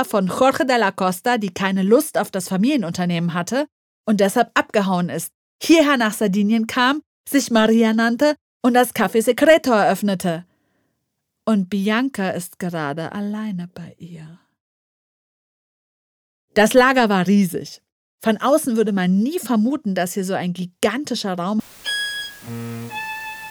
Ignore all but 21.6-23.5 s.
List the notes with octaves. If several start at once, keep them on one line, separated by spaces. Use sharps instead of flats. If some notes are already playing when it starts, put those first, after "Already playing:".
G#6
A#2
A5